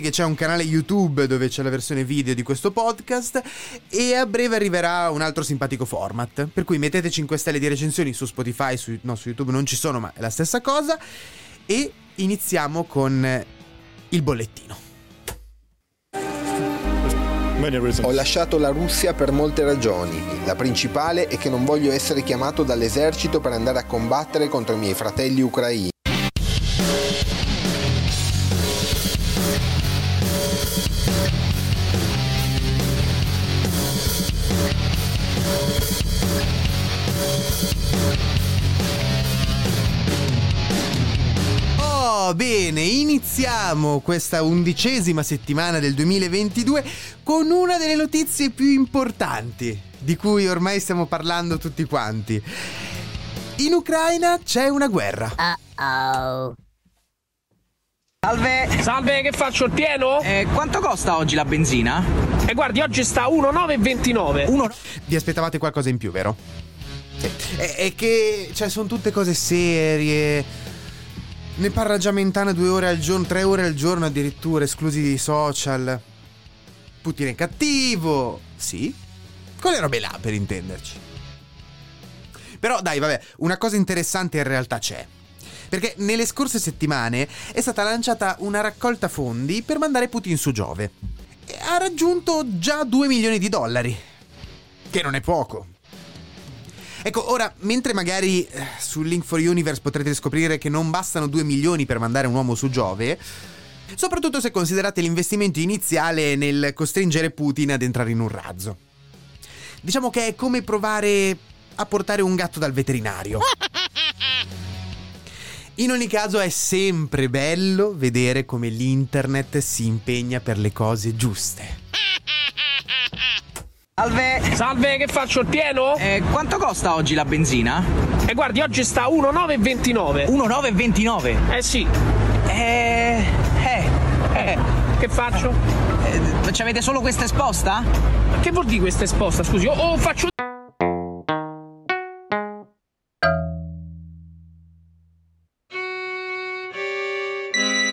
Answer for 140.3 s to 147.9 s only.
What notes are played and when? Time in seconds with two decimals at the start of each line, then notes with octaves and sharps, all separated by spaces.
140.39 B3
140.81 F2
141.29 D#3
141.89 F#4
142.32 G#3
143.23 E2 E3 C#5 E5 D#6 F6
145.72 F#4
146.72 G4 C#5 D5
147.54 G#3 C4 B6